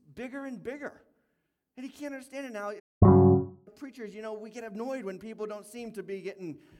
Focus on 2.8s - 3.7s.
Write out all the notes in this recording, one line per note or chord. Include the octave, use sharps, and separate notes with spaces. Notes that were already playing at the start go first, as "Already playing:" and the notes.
G2 C#3 F#3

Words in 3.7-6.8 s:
Preachers, you know, we get annoyed when people don't seem to be getting